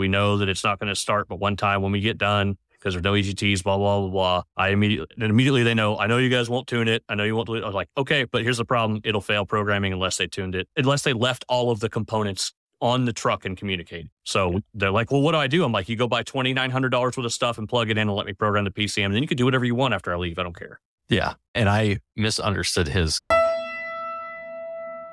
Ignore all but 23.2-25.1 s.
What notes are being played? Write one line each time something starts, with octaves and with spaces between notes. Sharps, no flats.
E5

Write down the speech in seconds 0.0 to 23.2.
We know that it's not going to start, but one time when we get done, because there's no EGTs, blah, blah, blah, blah. I immediately, immediately they know, I know you guys won't tune it. I know you won't do it. I was like, okay, but here's the problem. It'll fail programming unless they tuned it, unless they left all of the components on the truck and communicate. So they're like, well, what do I do? I'm like, you go buy $2,900 worth of stuff and plug it in and let me program the PCM. And then you can do whatever you want after I leave. I don't care. Yeah. And I misunderstood his